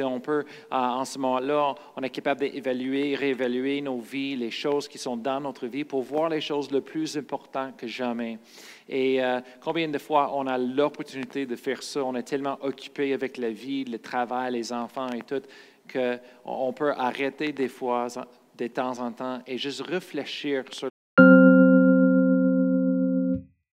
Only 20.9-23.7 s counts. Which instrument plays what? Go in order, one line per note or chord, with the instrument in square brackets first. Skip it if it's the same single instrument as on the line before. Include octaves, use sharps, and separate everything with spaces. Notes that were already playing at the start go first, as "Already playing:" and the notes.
[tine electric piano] F#3 C4 C5 F6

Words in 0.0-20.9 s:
Et on peut, euh, en ce moment-là, on est capable d'évaluer, réévaluer nos vies, les choses qui sont dans notre vie pour voir les choses le plus importantes que jamais. Et euh, combien de fois on a l'opportunité de faire ça? On est tellement occupé avec la vie, le travail, les enfants et tout, qu'on peut arrêter des fois de temps en temps et juste réfléchir sur